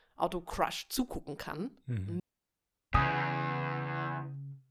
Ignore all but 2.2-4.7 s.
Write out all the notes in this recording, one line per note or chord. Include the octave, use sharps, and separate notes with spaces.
E2 C#3 G#5 D#6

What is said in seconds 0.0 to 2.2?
Autocrush zugucken kann, mhm.